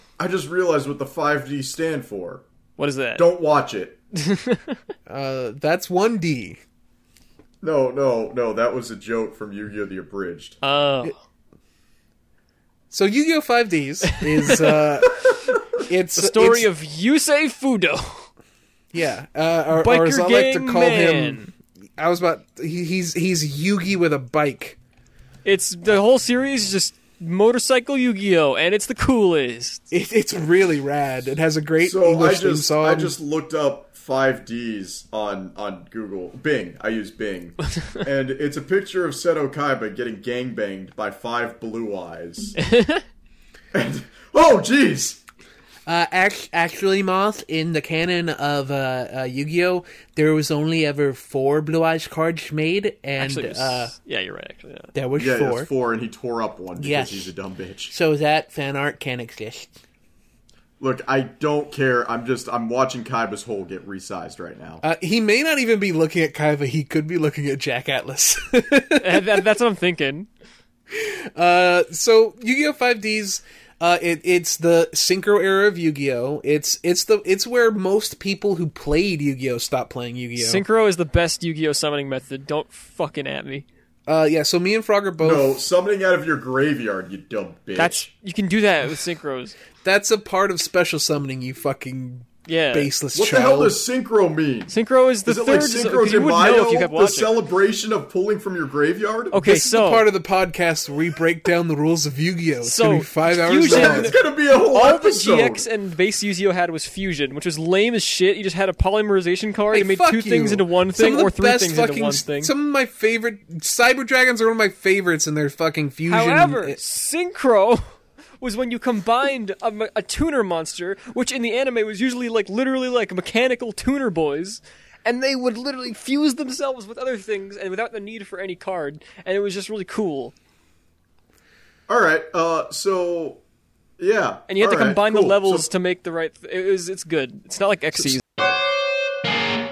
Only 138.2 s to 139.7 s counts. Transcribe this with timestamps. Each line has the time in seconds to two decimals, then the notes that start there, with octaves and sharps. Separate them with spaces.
138.39 C5 C#5 F#5 D6
139.24 A#3 G#4